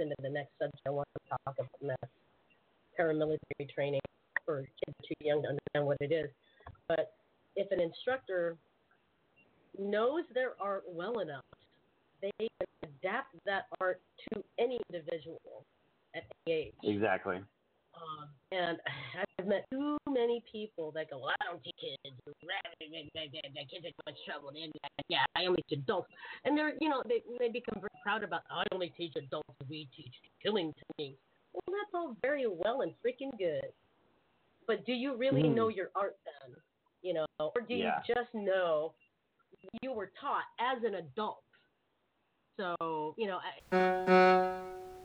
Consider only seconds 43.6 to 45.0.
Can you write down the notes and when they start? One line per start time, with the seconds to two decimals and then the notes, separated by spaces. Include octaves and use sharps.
43.72 F#3
44.08 F#3